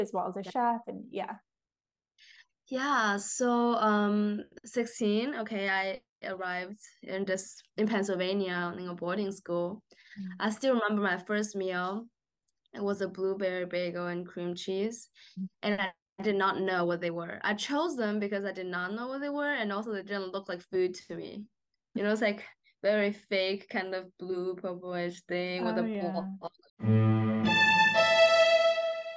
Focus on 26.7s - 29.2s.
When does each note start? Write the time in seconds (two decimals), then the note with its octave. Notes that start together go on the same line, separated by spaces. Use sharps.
26.81 A2
27.47 A5
27.96 E5